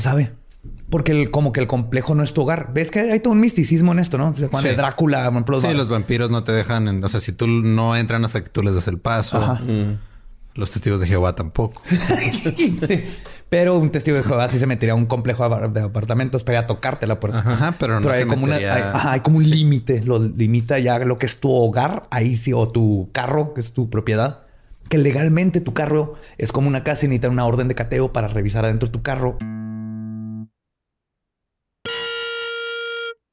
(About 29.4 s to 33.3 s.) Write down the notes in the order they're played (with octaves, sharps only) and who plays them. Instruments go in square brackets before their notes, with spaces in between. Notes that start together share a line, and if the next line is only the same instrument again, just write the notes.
[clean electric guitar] A2
[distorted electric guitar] A#4 B5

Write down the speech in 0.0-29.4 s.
sabe. Porque el, como que el complejo no es tu hogar. Ves que hay todo un misticismo en esto, ¿no? O sea, Cuando Sí. Drácula, por ejemplo, Sí, va- los vampiros no te dejan, en- o sea, si tú no entran hasta que tú les das el paso. Ajá. Los testigos de Jehová tampoco. Sí. Pero un testigo de Jehová sí se metería a un complejo de apar- de apartamentos para ir a tocarte la puerta. Ajá, pero no hay se como una, hay, ajá, hay como un límite. Lo limita ya lo que es tu hogar, ahí sí, o tu carro, que es tu propiedad. Que legalmente tu carro es como una casa y necesita una orden de cateo para revisar adentro de tu carro.